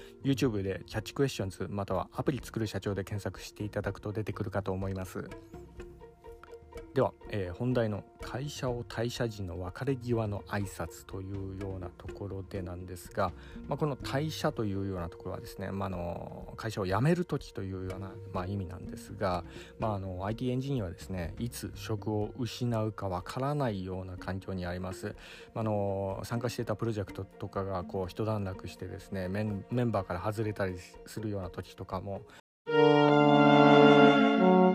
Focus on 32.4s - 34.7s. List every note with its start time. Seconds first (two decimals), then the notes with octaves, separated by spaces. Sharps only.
32.70 D3 A#4
33.14 A3 C#4 F5
34.39 F#3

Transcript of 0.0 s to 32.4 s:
YouTube でキャッチクエスチョンズまたはアプリ作る社長で検索していただくと出てくるかと思います。では、えー、本題の会社を退社時の別れ際の挨拶というようなところでなんですが、まあ、この退社というようなところはですね、まあ、の会社を辞める時というような、まあ、意味なんですが、まあ、あの IT エンジニアはですねいつ職を失うかわからないような環境にあります、まあの参加していたプロジェクトとかがこう一段落してですねメンバーから外れたりするような時とかも